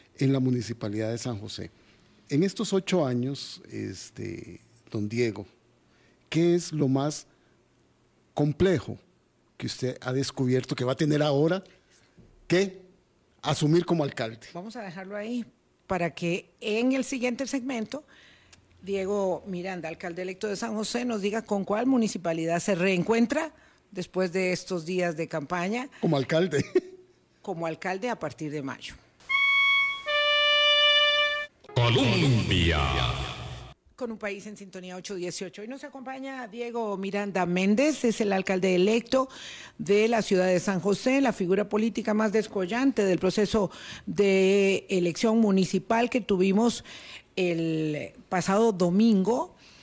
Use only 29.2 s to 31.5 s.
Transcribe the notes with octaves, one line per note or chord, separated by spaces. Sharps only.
C#6
D5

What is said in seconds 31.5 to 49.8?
Colombia. Con un país en sintonía 818. Hoy nos acompaña Diego Miranda Méndez, es el alcalde electo de la ciudad de San José, la figura política más descollante del proceso de elección municipal que tuvimos el pasado domingo